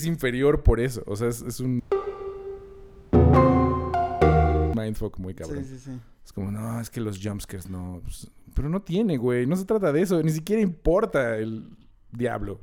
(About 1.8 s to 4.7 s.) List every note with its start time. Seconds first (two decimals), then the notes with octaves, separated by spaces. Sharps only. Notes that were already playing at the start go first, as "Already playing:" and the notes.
1.92 G4
3.13 E2 A#2 C#3 B3
3.33 C4 F#4 C5 C6
3.94 F5
4.21 D#2 D#3 F#4 G4 F5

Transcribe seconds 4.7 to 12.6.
mindfuck muy cabrón. Sí, sí, sí. Es como, no, es que los jumpscares no. pues, pero no tiene, güey. No se trata de eso. Ni siquiera importa el diablo.